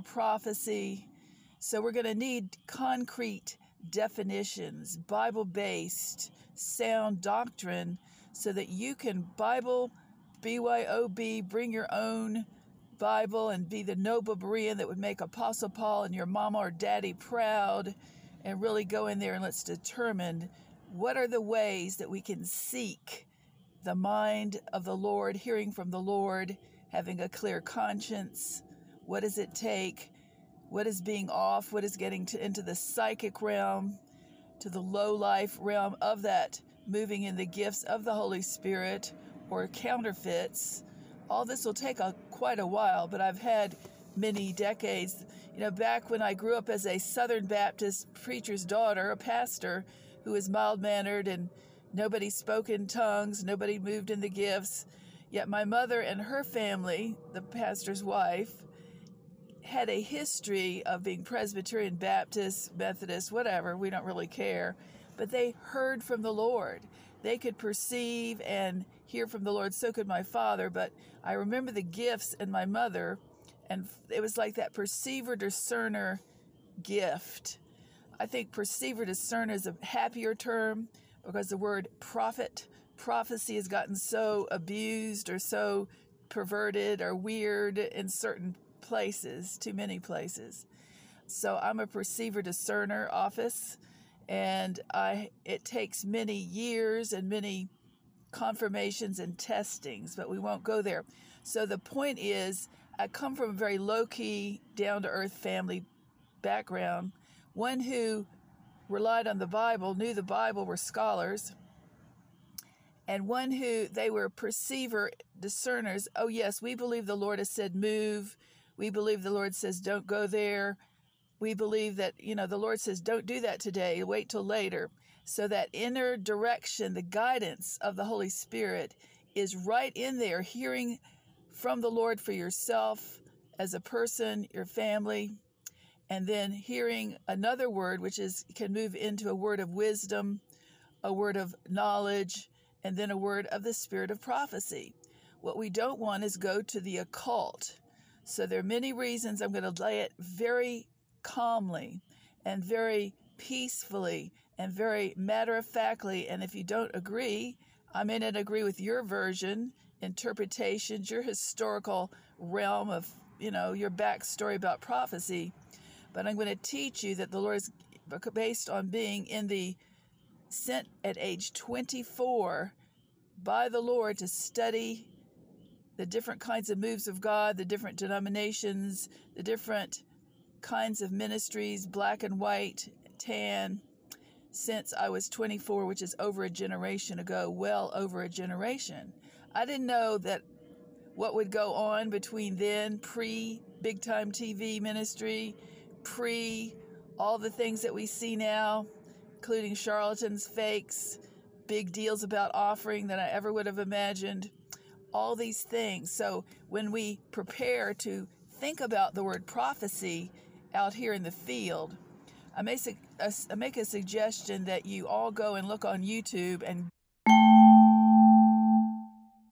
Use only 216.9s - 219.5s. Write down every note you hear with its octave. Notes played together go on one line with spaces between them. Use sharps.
A3 G5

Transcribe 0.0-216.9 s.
prophecy. So we're going to need concrete definitions, Bible based, sound doctrine, so that you can Bible, BYOB, bring your own Bible and be the noble Berean that would make Apostle Paul and your mama or daddy proud and really go in there and let's determine what are the ways that we can seek the mind of the Lord, hearing from the Lord, having a clear conscience? What does it take? What is being off? What is getting to, into the psychic realm, to the low life realm of that, moving in the gifts of the Holy Spirit or counterfeits? All this will take a, quite a while, but I've had many decades. You know, back when I grew up as a Southern Baptist preacher's daughter, a pastor, who was mild mannered and nobody spoke in tongues, nobody moved in the gifts. Yet my mother and her family, the pastor's wife, had a history of being Presbyterian, Baptist, Methodist, whatever, we don't really care. But they heard from the Lord. They could perceive and hear from the Lord. So could my father. But I remember the gifts in my mother, and it was like that perceiver discerner gift I think perceiver discern is a happier term because the word prophet, prophecy has gotten so abused or so perverted or weird in certain places, too many places. So I'm a perceiver discerner office and I it takes many years and many confirmations and testings, but we won't go there. So the point is I come from a very low key, down to earth family background one who relied on the Bible, knew the Bible, were scholars, and one who they were perceiver discerners. Oh, yes, we believe the Lord has said move. We believe the Lord says don't go there. We believe that, you know, the Lord says don't do that today, wait till later. So that inner direction, the guidance of the Holy Spirit is right in there, hearing from the Lord for yourself as a person, your family, and then hearing another word which is can move into a word of wisdom a word of knowledge and then a word of the spirit of prophecy. What we don't want is go to the occult. So there are many reasons. I'm going to lay it very calmly and very peacefully and very matter of factly and if you don't agree i may not agree with your version interpretations your historical realm of you know your backstory about prophecy but I'm going to teach you that the Lord is based on being in the sent at age 24 by the Lord to study the different kinds of moves of God, the different denominations, the different kinds of ministries, black and white, tan, since I was 24, which is over a generation ago, well over a generation. I didn't know that what would go on between then, pre big time TV ministry, pre all the things that we see now, including charlatans, fakes, big deals about offering that I ever would have imagined. all these things. So when we prepare to think about the word prophecy out here in the field, I make make a suggestion that you all go and look on YouTube and